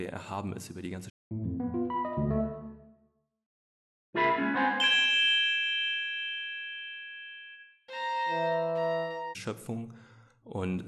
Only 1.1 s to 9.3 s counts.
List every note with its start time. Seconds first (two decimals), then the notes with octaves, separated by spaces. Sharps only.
1.31 A2
1.45 F2
1.60 B3
1.74 F4
1.90 B5
2.05 D#5
2.17 D2
2.30 A3
4.15 C#2 F4 G#4 A#4 E5 B5
4.38 G#3 A#3 C#4
4.54 B3 C4 C5 F#5 G#5
4.80 G#6 D7 E7 G7
7.88 C5 A#5
8.29 E3
8.75 A#5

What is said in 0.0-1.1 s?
wie er erhaben ist über die ganze